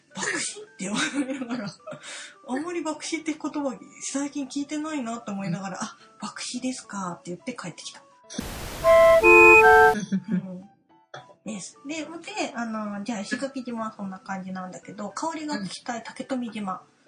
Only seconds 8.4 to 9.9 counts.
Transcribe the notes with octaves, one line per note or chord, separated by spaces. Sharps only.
E5 C6
F4 A4 D#7
F#5 G6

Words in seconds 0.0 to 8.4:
爆死って言われながらあんまり爆死って言葉最近聞いてないなと思いながら「あ爆死ですか」って言って帰ってきた。